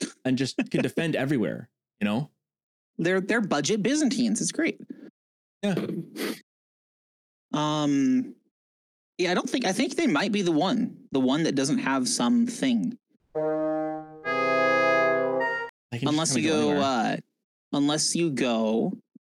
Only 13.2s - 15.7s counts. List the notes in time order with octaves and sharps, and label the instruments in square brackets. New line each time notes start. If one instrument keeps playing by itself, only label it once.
[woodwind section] D#3
[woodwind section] C3 E3 [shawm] G#4
[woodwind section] A#4 [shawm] A#5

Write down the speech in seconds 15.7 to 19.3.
They can just unless you kinda go, uh, unless you go